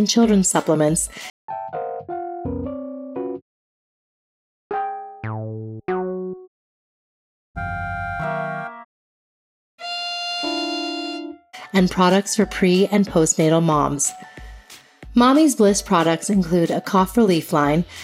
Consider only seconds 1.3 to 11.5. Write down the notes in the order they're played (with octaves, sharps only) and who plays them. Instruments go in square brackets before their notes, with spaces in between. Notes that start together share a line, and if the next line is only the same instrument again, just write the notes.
[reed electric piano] E5 G5 A5
A#4 C5 D#5 F5 F#5
F4 F5 F#5
C2 F2 B3 C#4 A#4 B4
C4 C#5 D5
C#4 F4 F#4 B4
[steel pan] G#4 G5
[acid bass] A2
[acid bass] F#3 [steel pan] F#4
[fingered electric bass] G1 F2 [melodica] F5 G5
[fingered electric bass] D#3 F#3 [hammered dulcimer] A#3 E5 C#6
[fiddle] F5
[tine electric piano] D4 E4 F4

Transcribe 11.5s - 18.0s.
and products for pre and postnatal moms. Mommy's Bliss products include a cough relief line,